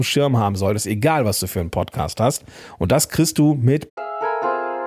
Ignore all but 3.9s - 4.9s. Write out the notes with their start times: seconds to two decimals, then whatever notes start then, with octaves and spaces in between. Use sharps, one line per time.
3.97 G#4 E5 F5
4.21 A4 A#4 G#5 B5
4.41 C4 F4 G#4 E6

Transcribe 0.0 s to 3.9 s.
dem Schirm haben solltest, egal was du für einen Podcast hast. Und das kriegst du mit